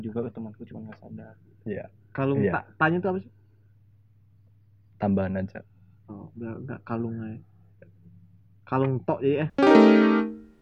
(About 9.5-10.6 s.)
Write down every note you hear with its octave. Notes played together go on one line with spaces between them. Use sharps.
A3 C#4 D#4 G4 A#4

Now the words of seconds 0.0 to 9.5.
juga ke temanku cuma nggak sadar. Ya kalung Iya. tak tanya itu apa sih? Tambahan aja. Oh enggak enggak kalung aja. Kalung tok ya eh